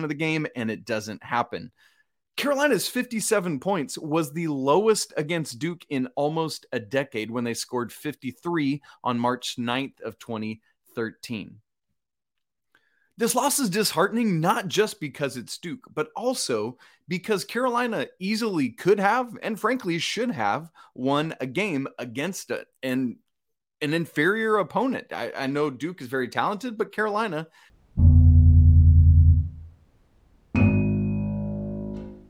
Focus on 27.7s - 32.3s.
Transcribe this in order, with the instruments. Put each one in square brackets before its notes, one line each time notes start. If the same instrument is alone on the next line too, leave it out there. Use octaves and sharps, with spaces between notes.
[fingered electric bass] F#1 E2 C#3 B3
[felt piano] G#1 D#7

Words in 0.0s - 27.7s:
of the game, and it doesn't happen. Carolina's 57 points was the lowest against Duke in almost a decade when they scored 53 on March 9th of 2013. This loss is disheartening not just because it's Duke, but also because Carolina easily could have and frankly should have won a game against it and an inferior opponent. I, I know Duke is very talented, but Carolina